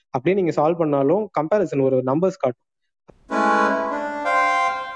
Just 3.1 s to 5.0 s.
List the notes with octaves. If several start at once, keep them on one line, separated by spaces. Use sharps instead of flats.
G#3 A3 C#4 E4 B4
D4
C5 F5 G5